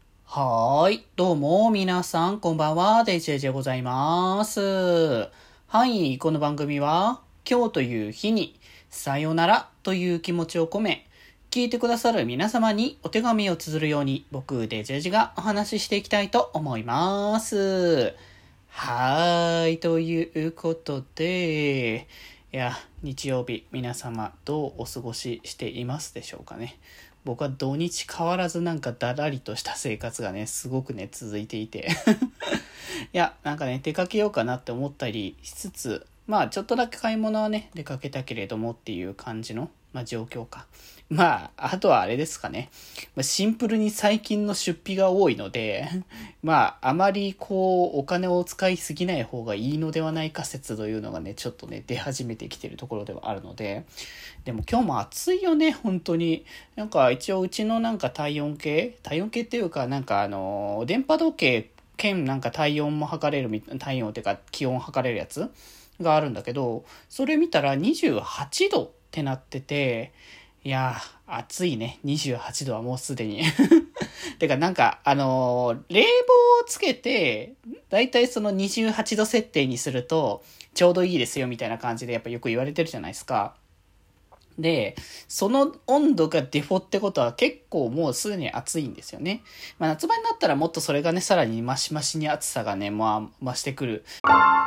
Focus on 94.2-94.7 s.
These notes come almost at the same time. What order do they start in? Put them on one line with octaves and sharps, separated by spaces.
C#6 F6 A5 C6 E6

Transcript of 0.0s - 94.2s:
はーい。どうも、皆さん、こんばんは。デジェジェございます。はい。この番組は、今日という日に、さよならという気持ちを込め、聞いてくださる皆様にお手紙を綴るように、僕、デジェジがお話ししていきたいと思います。はーい。ということで、いや、日曜日、皆様、どうお過ごししていますでしょうかね。僕は土日変わらずなんかだらりとした生活がね、すごくね、続いていて。いや、なんかね、出かけようかなって思ったりしつつ、まあ、ちょっとだけ買い物はね、出かけたけれどもっていう感じの、まあ、状況か。まあ、あとはあれですかね。まあ、シンプルに最近の出費が多いので、まあ、あまりこう、お金を使いすぎない方がいいのではないか説というのがね、ちょっとね、出始めてきてるところではあるので、でも今日も暑いよね、本当に。なんか一応うちのなんか体温計体温計っていうか、なんかあの、電波時計兼なんか体温も測れる、体温っていうか気温測れるやつ があるんだけど、それ見たら28度ってなってて、いやー、暑いね。28度はもうすでに。てか、なんか、あのー冷房をつけて、だいたいその28度設定にすると、ちょうどいいですよみたいな感じでやっぱよく言われてるじゃないですか。で、その温度がデフォってことは結構もうすでに暑いんですよね。まあ夏場になったらもっとそれがね、さらにマシマシに暑さがね、まあ増してくる。